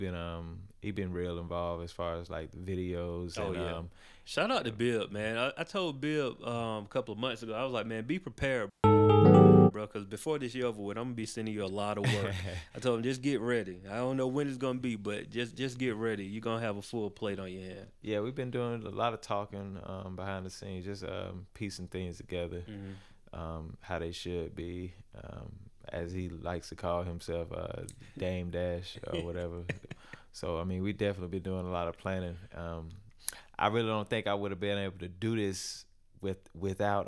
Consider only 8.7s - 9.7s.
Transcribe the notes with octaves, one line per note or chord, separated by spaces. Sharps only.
G#2 A4
G#4
D#3 F#3 B3
G4